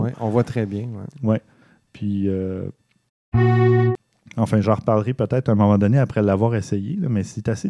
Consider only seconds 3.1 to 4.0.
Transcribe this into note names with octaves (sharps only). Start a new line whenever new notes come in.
A#2 F#4